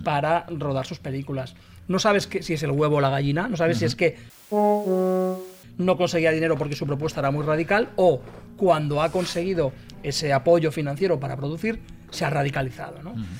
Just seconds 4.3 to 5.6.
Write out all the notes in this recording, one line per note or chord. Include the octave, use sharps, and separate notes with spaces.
G#3
F#3